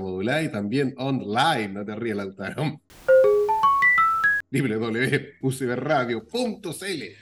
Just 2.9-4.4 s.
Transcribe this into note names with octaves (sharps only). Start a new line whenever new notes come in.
C5
G#4
A5
C#6
B6
E6
G#6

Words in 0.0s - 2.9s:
modulada y también online, no te rías, Lautaro